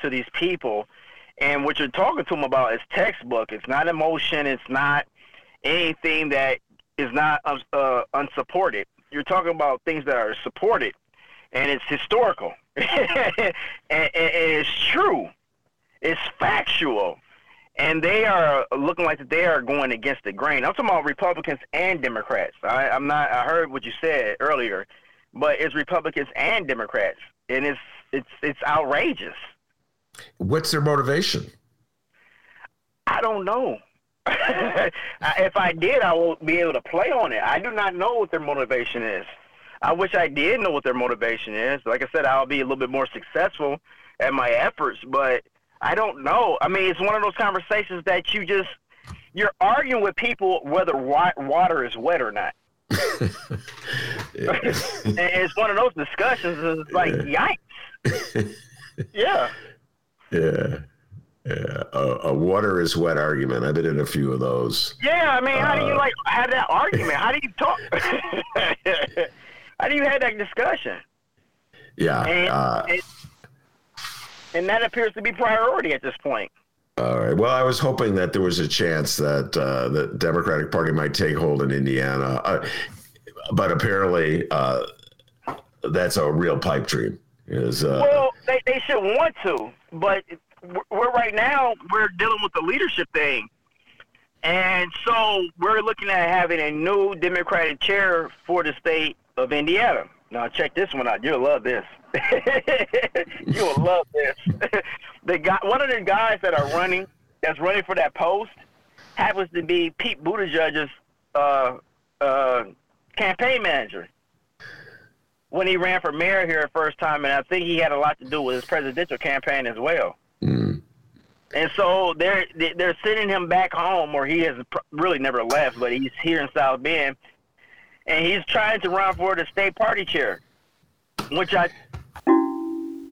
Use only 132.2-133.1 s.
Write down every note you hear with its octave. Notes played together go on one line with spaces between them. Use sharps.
C#4 D4 E4 F#4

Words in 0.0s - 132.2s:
to these people, and what you're talking to them about is textbook. It's not emotion. It's not anything that is not uh, unsupported. You're talking about things that are supported, and it's historical, and, and, and it's true it's factual. And they are looking like they are going against the grain. I'm talking about Republicans and Democrats. I, I'm not. I heard what you said earlier, but it's Republicans and Democrats, and it's it's it's outrageous. What's their motivation? I don't know. if I did, I won't be able to play on it. I do not know what their motivation is. I wish I did know what their motivation is. Like I said, I'll be a little bit more successful at my efforts, but I don't know. I mean, it's one of those conversations that you just you're arguing with people whether water is wet or not. it's one of those discussions. It's like yikes. yeah. Yeah. Yeah, a, a, water is wet argument. I've been in a few of those. Yeah, I mean, how uh, do you uh, like have that argument? How do you talk? how do you have that discussion? Yeah, and, uh, and, and, that appears to be priority at this point. All right. Well, I was hoping that there was a chance that uh, the Democratic Party might take hold in Indiana, uh, but apparently uh, that's a real pipe dream. Is well, they, they should want to, but we're right now we're dealing with the leadership thing, and so we're looking at having a new Democratic chair for the state of Indiana. Now check this one out. You'll love this. You'll love this. the guy, one of the guys that are running, that's running for that post, happens to be Pete Buttigieg's uh, uh, campaign manager when he ran for mayor here the first time, and I think he had a lot to do with his presidential campaign as well. Mm. And so they're they're sending him back home, or he has really never left, but he's here in South Bend, and he's trying to run for the state party chair. Which I,